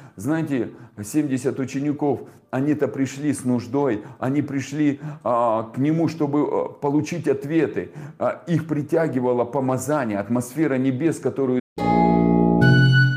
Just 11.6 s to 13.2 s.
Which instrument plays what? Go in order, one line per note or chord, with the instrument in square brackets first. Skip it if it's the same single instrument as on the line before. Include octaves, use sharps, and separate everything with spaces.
[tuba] A#1 [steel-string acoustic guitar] E2 C#4 G#4
[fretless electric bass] C3 B3 D4 [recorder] F#6